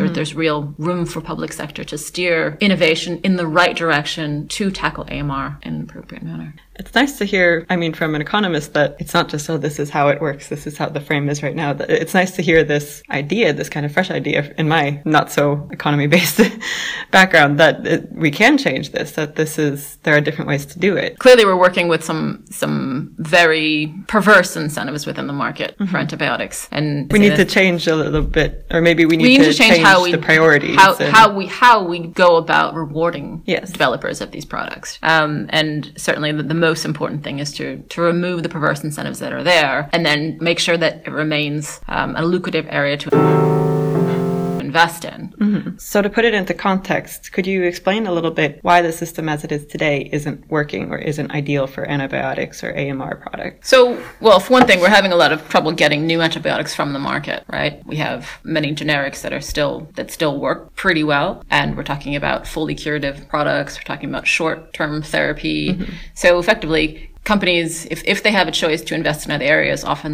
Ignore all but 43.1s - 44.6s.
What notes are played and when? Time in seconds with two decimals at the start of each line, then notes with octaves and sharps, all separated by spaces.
43.12 C3 D#3 F#3 A4
43.95 C3 F3